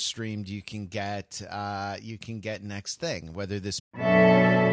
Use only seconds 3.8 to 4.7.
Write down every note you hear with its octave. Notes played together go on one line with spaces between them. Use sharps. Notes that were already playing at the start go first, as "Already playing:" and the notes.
F#2 B2 C#4 D4 A4 E5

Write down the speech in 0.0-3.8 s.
streamed, you can get uh, you can get next thing. Whether this